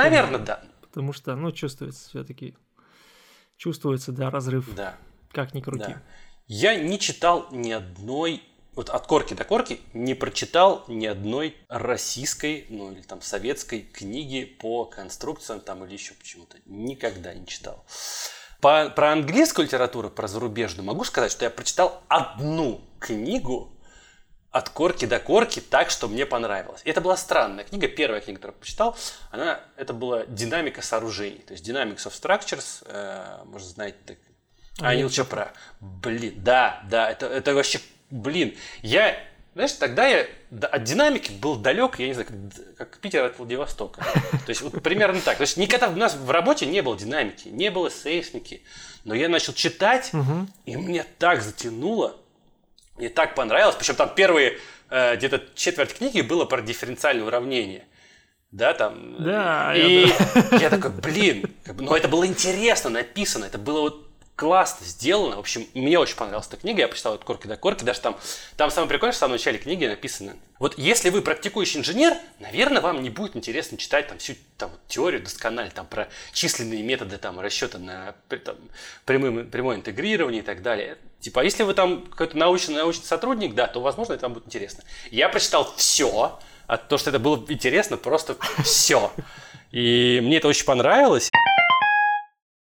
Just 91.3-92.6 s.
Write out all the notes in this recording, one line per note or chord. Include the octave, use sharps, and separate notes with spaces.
A#5
G5
F5
C6
G#5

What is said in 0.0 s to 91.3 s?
Наверное, да. Потому что, ну, чувствуется все-таки, чувствуется, да, разрыв. Да. Как ни крути. Да. Я не читал ни одной вот от корки до корки не прочитал ни одной российской, ну или там советской книги по конструкциям там или еще почему-то. Никогда не читал. По, про английскую литературу, про зарубежную могу сказать, что я прочитал одну книгу от корки до корки так, что мне понравилось. И это была странная книга, первая книга, которую я прочитал, она, это была динамика сооружений, то есть Dynamics of Structures, э, может, знаете, так, Анил Чопра. Блин, да, да, это, это вообще блин, я, знаешь, тогда я от динамики был далек, я не знаю, как, как Питер от Владивостока. То есть вот примерно так. То есть никогда у нас в работе не было динамики, не было сейсмики. Но я начал читать, угу. и мне так затянуло. Мне так понравилось. Причем там первые э, где-то четверть книги было про дифференциальное уравнение. Да, там. Да, и я, я такой, блин, как бы, ну это было интересно написано, это было вот классно сделано. В общем, мне очень понравилась эта книга. Я почитал от корки до корки. Даже там, там самое прикольное, что в самом начале книги написано. Вот если вы практикующий инженер, наверное, вам не будет интересно читать там всю там, теорию досконально, там про численные методы там, расчета на там, прямым, прямое интегрирование и так далее. Типа, если вы там какой-то научный, научный сотрудник, да, то, возможно, это вам будет интересно. Я прочитал все, а то, что это было интересно, просто все. И мне это очень понравилось.